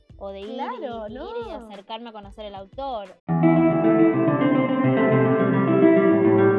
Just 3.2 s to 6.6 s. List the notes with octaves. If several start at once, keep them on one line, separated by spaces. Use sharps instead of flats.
E2
E4
E4
D2
A3
E4
C3
D3
C4
C4
C4
C3
A3
C3
C3
G3
G3
E4
E4
G3
A2
A2
G3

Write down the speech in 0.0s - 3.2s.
O de ir, y, acercarme a conocer el autor.